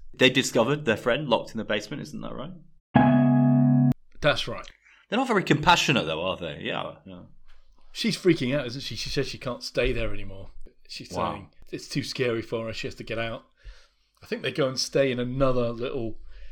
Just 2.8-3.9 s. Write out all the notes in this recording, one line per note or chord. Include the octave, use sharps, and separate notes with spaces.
C#3 G#3 B3 E5 G#5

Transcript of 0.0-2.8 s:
They discovered their friend locked in the basement, isn't that right?